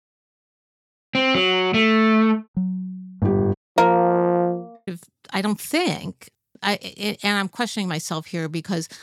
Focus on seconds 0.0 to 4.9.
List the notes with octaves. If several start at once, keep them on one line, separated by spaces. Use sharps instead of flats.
C4
F#3
A3
F#3
G1 G#2 G4
G#2
F3 A#3